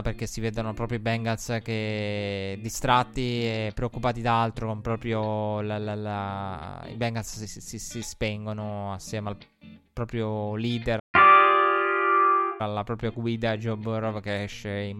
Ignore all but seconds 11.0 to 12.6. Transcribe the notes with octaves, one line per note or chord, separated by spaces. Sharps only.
F4 G4 G#4 D5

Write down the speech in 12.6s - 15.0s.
alla propria guida Joe Burrow che esce in